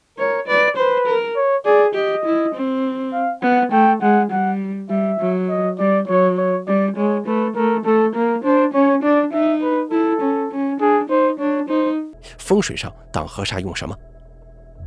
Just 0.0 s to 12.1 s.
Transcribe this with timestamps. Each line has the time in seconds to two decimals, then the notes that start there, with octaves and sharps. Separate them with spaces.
0.18 A#4 C#5
0.47 B4 D5
0.77 B4 C5
1.07 A#4
1.36 C#5
1.65 G#4 D5
1.94 G4 D#5
2.25 E4
2.55 C4
3.13 F5
3.42 B3 F#5
3.72 A3 G5
4.02 G#3 F#5
4.31 G3 F#5
4.90 G3 E5
5.20 F#3
5.49 D#5
5.79 G3 D5
6.08 F#3 C#5
6.38 C#5
6.67 G3 D5
6.96 G#3 C#5
7.26 A3 B4
7.55 A3 A#4
7.85 A3 A4
8.15 A#3 A#4
8.44 D4 C5
8.74 C#4 C#5
9.03 D4 D5
9.33 D#4 E5
9.62 B4
9.91 E4 A4
10.21 C#4
10.51 C#4
10.80 D4 G#4
11.09 D#4 C5
11.39 D4 C#5
11.68 D#4 C5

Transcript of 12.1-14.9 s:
风水上挡河煞用什么？